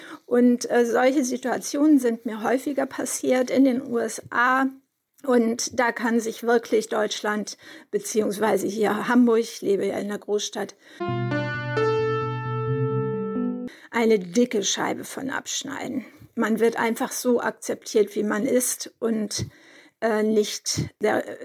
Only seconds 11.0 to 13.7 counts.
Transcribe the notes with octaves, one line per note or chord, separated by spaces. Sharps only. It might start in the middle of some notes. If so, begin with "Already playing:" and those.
Already playing: G3 F4
B2
B2 D4
B2
D4 A4
B2
B2
B2
C3
G3
G3
B3